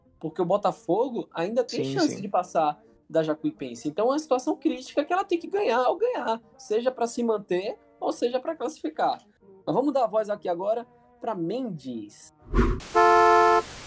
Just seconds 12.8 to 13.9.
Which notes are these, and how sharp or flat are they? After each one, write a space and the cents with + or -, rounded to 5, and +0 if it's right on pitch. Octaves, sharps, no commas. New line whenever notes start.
F4 +0 A4 +0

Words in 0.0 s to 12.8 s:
Porque o Botafogo ainda tem Sim, chance sim. de passar da Jacuipense. Então é uma situação crítica que ela tem que ganhar ou ganhar, seja para se manter ou seja para classificar. Mas vamos dar a voz aqui agora para Mendes.